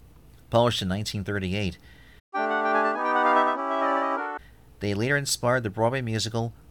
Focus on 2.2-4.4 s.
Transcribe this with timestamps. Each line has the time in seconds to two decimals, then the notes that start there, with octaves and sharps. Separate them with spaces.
2.34 A3 D4 G4 G5
2.50 F#5
2.64 G5
2.74 G#5
2.84 A5
2.95 B3 D#4 G4 G#5
3.04 G5
3.15 F#5
3.25 F5
3.35 E5
3.46 E5
3.55 C#4 E4 G4
3.70 E5
3.81 D#5
3.85 D5
3.96 D5
4.01 D#5
4.16 D4 F#4 A4 A#4